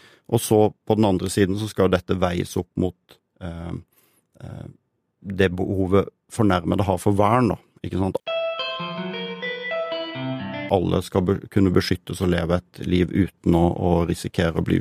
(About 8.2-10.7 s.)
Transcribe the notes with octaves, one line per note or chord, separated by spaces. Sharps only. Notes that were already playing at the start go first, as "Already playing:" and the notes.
E5
C5
F3
F#3
A#4
B4
E5
E4
C3
G2
D4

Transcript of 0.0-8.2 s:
Og så på den andre siden så skal dette veies opp mot eh, eh, det behovet fornærmede har for vern. da. Ikke sant?